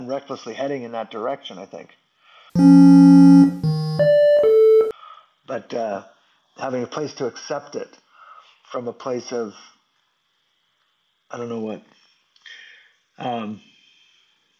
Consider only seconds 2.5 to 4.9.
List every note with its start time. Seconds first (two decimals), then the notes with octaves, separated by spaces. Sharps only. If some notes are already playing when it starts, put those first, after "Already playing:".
2.56 F3 C#4
3.64 D#3
3.99 D5
4.43 A4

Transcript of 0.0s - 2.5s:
and recklessly heading in that direction, I think.